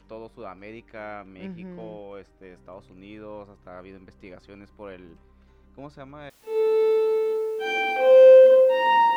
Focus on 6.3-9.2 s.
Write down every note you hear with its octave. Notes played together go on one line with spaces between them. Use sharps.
A4
G5
C5
A#5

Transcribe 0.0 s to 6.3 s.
todo Sudamérica, México, este, Estados Unidos, hasta ha habido investigaciones por el, ¿cómo se llama?